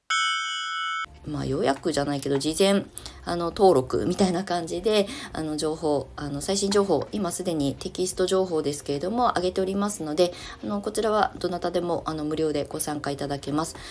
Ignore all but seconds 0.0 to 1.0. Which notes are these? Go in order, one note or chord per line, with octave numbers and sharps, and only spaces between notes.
E6 F#6 G6 C#7 F#7 G7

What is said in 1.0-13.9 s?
まあ、予約じゃないけど、事前、あの、登録みたいな感じで、 あの、情報、あの、最新情報、今すでにテキスト情報ですけれども、上げておりますので、あの、こちらはどなたでも、あの、無料でご参加いただけます。